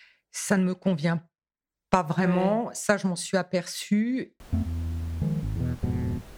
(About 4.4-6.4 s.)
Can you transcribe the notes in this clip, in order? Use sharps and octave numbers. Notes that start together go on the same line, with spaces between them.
F2 A3 B3
E2
D#3 F3 G#3
G#1
E2 B2
D1 F2 G#2 B2